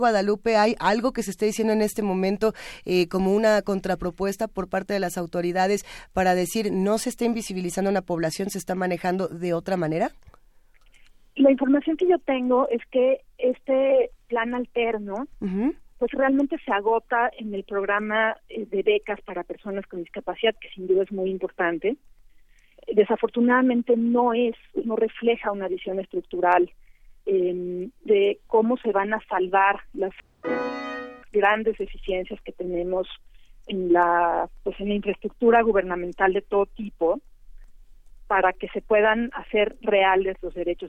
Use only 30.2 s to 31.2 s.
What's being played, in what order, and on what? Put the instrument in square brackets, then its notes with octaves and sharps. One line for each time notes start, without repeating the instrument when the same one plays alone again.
[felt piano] B3 C#4 B4 [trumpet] D#5